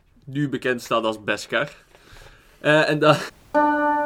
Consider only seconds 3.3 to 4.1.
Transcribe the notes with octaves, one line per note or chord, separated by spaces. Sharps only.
D4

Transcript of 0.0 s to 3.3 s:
nu bekend staat als Beskar. Eh, en dat,